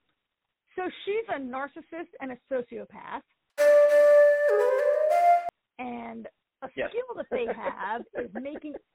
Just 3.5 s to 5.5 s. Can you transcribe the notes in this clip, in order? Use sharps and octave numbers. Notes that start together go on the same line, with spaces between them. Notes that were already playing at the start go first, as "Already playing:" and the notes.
D5
D5
G#4
B4
C5
D5
D#5
F5